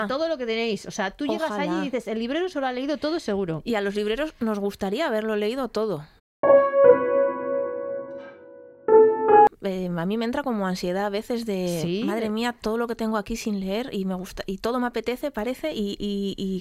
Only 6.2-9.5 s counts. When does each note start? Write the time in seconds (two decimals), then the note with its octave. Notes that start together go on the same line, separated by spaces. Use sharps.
6.43 C#5
6.84 B4
8.88 A4
9.28 G#4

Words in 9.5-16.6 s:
Eh, a mí me entra como ansiedad a veces de madre mía todo lo que tengo aquí sin leer y me gusta y todo me apetece parece y, y, y